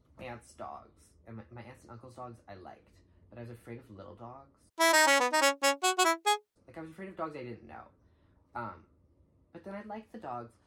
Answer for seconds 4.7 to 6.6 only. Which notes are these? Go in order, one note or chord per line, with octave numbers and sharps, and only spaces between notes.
E4
D#4
C#4
B3
D#4
C#4
C#4
F#4
F#4
E4
G#4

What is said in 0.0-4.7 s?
aunt's dogs and my, my aunts and uncles' dogs. I liked, but I was afraid of little dogs.